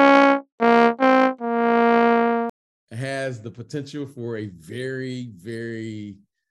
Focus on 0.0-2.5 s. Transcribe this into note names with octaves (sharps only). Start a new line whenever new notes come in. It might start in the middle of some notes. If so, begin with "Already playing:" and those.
Already playing: C#4
A#3
C4
A#3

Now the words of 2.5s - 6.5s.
has the potential for a very, very.